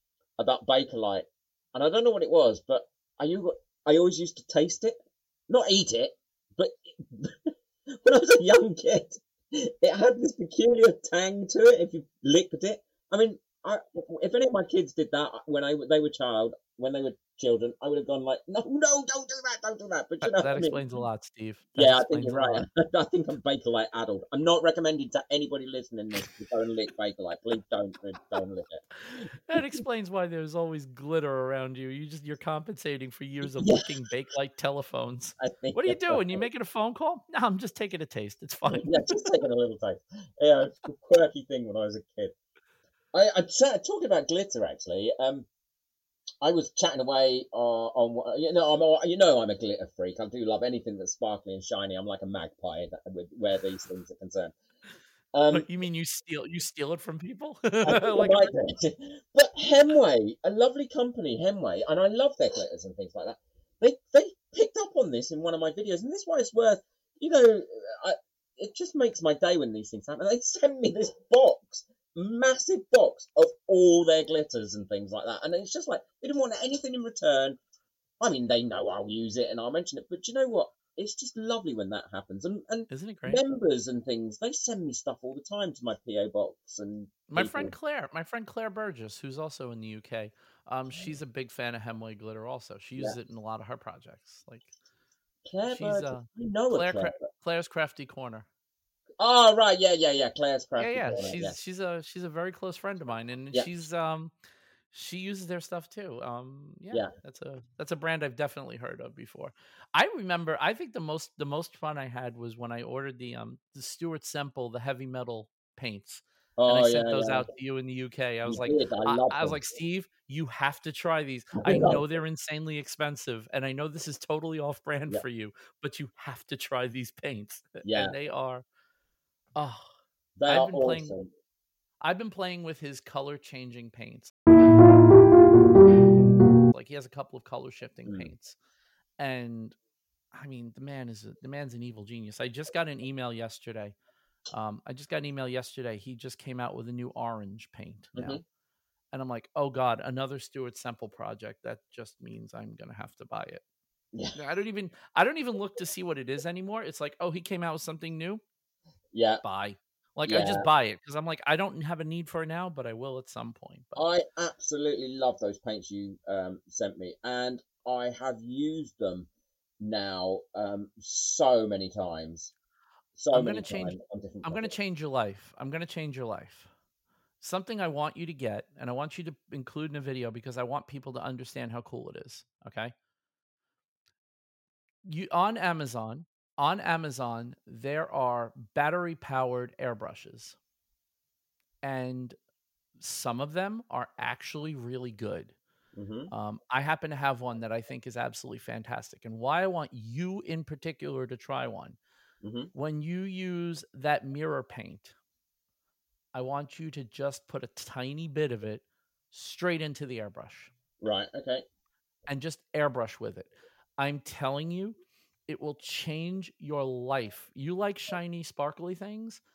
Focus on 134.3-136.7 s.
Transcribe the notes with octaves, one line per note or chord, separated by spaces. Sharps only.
A#3 E4
A2
F4
D#4
A#2 G4
A#2 F4
A#2 F#4
G3 G4
B2
B2
A#3 F#4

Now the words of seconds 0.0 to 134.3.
about Bakelite, and I don't know what it was, but I I always used to taste it, not eat it, but when I was a young kid, it had this peculiar tang to it if you licked it. I mean, I, if any of my kids did that when I they were child, when they were children, I would have gone like, no, no, don't do that, don't do that. But you know, that, explains mean? a lot, Steve. That yeah, I think you're right. I think I'm Bakelite adult. I'm not recommending to anybody listening this to go and lick Bakelite. Please don't, don't lick it. That explains why there's always glitter around you. You just you're compensating for years of yeah. licking Bakelite telephones. what are you doing? Right. You making a phone call? No, I'm just taking a taste. It's fine. yeah, just taking a little taste. Yeah, it's a quirky thing when I was a kid. I, I'm talking about glitter actually. Um, I was chatting away uh, on you know I'm a, you know I'm a glitter freak. I do love anything that's sparkly and shiny. I'm like a magpie that, with where these things are concerned. Um, But you mean you steal you steal it from people? I like, but Hemway, a lovely company, Hemway, and I love their glitters and things like that. They they picked up on this in one of my videos, and this is why it's worth. You know, I, it just makes my day when these things happen. They sent me this box, massive box of all their glitters and things like that, and it's just like they didn't want anything in return. I mean, they know I'll use it and I'll mention it, but you know what? It's just lovely when that happens, and and isn't it great? members and things they send me stuff all the time to my PO box and My people. friend Claire, my friend Claire Burgess, who's also in the UK, um, she's a big fan of Hemway glitter. Also, she uses it in a lot of her projects. Like Claire she's, Burgess. uh, I know a Claire Claire. Claire's Crafty Corner. Oh right, yeah, yeah, yeah. Claire's Yeah, crafty. yeah, corner, she's yeah. she's a she's a very close friend of mine, and Yeah. she's um she uses their stuff too. Um, yeah, Yeah. that's a that's a brand I've definitely heard of before. I remember. I think the most the most fun I had was when I ordered the um the Stuart Semple the heavy metal paints, Oh and I yeah, sent those yeah. out to you in the UK. I was You like, did, I, I, I was like, Steve, you have to try these. I know they're insanely expensive, and I know this is totally off brand Yeah. for you, but you have to try these paints. Yeah. and they are. Oh, they I've are been playing- I've been playing with his color changing paints.